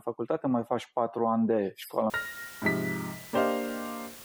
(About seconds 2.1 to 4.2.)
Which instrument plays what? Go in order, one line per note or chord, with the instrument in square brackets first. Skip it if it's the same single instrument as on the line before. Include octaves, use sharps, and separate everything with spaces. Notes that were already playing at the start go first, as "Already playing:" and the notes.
[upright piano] F6 A#6
G#2 C3 F3 B6
A#3 D4 G4 C5 D#5 F5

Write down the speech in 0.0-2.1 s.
facultate mai faci patru ani de școală